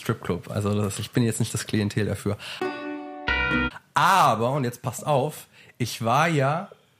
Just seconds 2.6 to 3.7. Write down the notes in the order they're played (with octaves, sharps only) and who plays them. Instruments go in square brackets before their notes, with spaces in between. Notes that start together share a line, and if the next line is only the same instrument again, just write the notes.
[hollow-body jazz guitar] D4 F#4
[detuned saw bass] C2 [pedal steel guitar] A#4 B4
[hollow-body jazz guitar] D#3 B3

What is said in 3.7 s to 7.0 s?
Aber, und jetzt passt auf, ich war ja